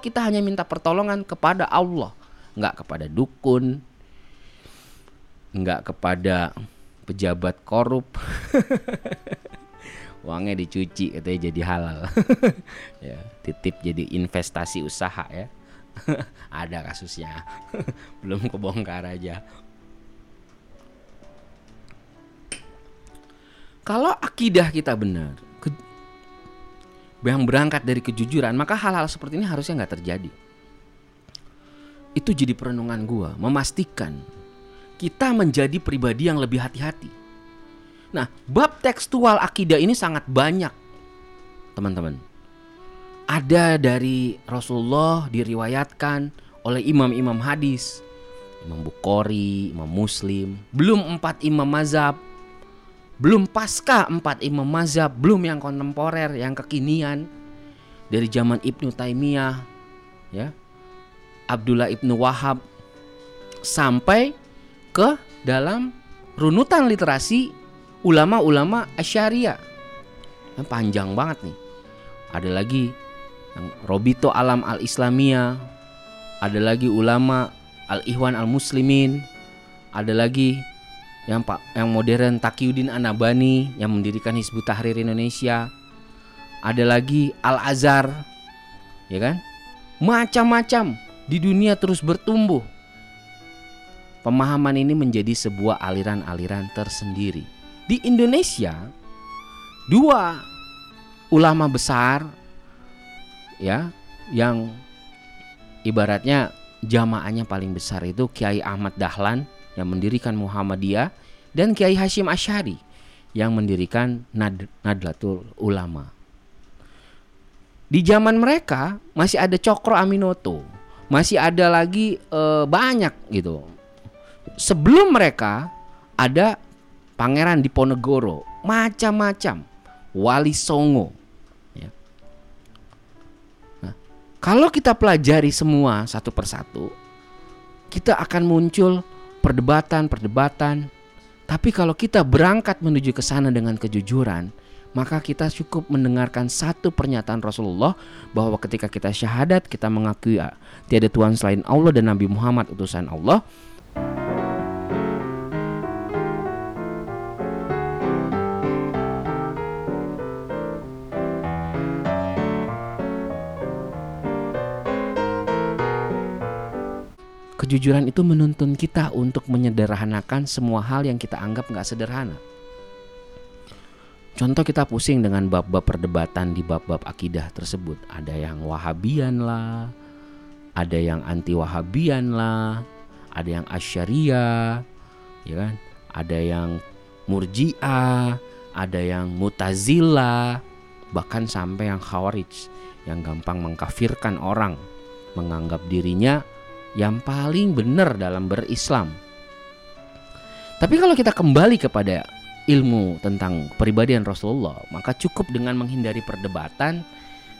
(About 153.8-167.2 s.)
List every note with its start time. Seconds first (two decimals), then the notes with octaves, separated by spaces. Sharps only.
153.96 C2 D4 E4
154.17 D#4 F4
154.27 B2 F#3 A#3 C#4
154.37 E4 F#4
154.59 F#2
154.90 C#3 F#3 A3
155.20 C3
155.52 D#3 G#3
155.83 G#2 E4 F#4
156.09 G#4
156.14 D#3 G#3 F4 G4
156.39 G4
156.45 A2 E4 F#4
156.76 E3 A3 D#4 F4
157.07 A#2 F4 G4
157.38 F3 A3 C#4 F#4 G#4
157.60 A4
157.69 D2 F#4 G#4
158.00 C3 E3 G3 C4
158.32 G2 G4 A4
158.63 D3 G3 C4
158.94 C2 G4 A4
159.25 C3 D#3 G4 A4
159.56 D#2 G#4 A#4
159.87 D3 F#3 B3 D4
160.18 C3 A4 B4
160.49 E3 A3 D4 A#4 C5
160.81 C3
161.12 E3 G3 C4 D5 E5
161.43 E2
161.74 C#3 E3
162.05 F#2 D5 E5
162.37 D3 F#3 A3
162.68 A#2
162.99 F#3 A3 C#4
163.30 E2 C#5 D#5
163.57 C#5
163.60 C3 D#3 F#3 C5 D5
163.93 D#2
164.23 D3 G3 A#3 D4
164.54 B2 C5 D5
164.85 G#3 C4 B4 C#5
165.16 G#2 A#4 C5
165.47 E3 A3 A#4 C5
165.78 B2 G#4 A#4
166.10 F#3 B3
166.41 A#2 A4 B4
166.72 G3 B3 D4 G4 A4